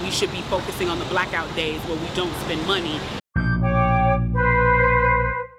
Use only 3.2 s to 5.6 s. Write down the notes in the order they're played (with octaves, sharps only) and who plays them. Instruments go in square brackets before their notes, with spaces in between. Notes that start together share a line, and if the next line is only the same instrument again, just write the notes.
[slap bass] A#1 B2 [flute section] D6 G6
[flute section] C#5 G5 D6
B4 C5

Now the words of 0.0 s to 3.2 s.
We should be focusing on the blackout days where we don't spend money.